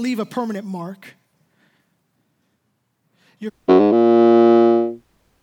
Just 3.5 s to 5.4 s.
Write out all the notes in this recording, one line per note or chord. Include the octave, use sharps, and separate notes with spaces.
F#2
G#2
A#2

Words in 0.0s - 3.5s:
leave a permanent mark. You're